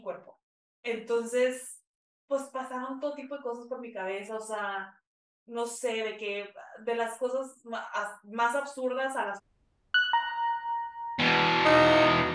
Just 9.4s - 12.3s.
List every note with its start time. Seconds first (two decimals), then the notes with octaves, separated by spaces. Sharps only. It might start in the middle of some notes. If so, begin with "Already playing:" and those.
9.94 F#6
10.13 A#5
11.19 E2 B2
11.66 D#4